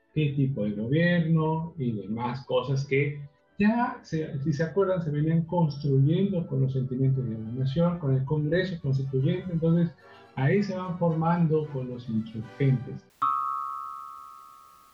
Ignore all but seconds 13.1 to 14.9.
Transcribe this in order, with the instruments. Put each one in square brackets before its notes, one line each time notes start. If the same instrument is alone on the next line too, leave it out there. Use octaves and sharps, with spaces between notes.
[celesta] C#6 D#6 E6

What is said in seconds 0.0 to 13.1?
qué tipo de gobierno y demás cosas que ya, si se acuerdan, se venían construyendo con los sentimientos de la nación, con el Congreso Constituyente, entonces ahí se van formando con los insurgentes.